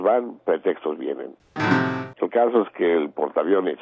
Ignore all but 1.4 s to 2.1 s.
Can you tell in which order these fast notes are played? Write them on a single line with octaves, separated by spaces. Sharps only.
D#3 A2 F#3 F3 C3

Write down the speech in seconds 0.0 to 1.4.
van, pretextos vienen.